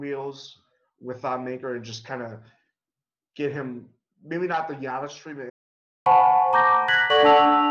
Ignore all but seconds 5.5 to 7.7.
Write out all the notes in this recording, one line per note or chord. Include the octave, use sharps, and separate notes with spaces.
C5 F#5 G#5 A5 B5 C#6
A#5 D6 G6 A#6
F#6 G#6 A#6 B6 F#7
A4 D5 F#5 C#6 F#7
D4 F#5 A5 E6 F7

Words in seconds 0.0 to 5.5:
wheels with Thon Maker and just kind of get him maybe not the Giannis treatment